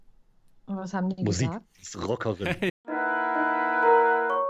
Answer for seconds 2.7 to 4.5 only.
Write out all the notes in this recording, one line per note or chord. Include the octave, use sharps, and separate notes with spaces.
A#3 D#4 E4 B4 D#5 F#5
D#4 D#5
A#4 A#5
C#5 C#6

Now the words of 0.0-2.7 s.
Und was haben die Musik gesagt? ist Rockerin.